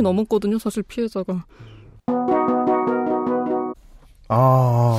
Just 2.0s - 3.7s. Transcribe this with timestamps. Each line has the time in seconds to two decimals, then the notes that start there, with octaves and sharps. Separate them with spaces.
2.08 B3
2.28 D#4 F#4
2.48 B3
2.67 D#4 F#4
2.87 B3 A#4
3.06 D#4 F#4
3.27 B3 B4
3.46 D#4 F#4